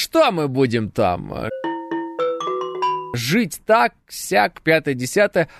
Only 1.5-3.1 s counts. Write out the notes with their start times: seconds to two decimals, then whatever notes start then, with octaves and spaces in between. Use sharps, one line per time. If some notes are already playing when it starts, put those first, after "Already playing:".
Already playing: C5
1.64 E4
1.91 E4
2.19 B4 E6
2.40 D6
2.47 F#4
2.61 C6
2.75 F#4
2.82 B5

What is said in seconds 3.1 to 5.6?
Жить так, сяк, пятое, десятое.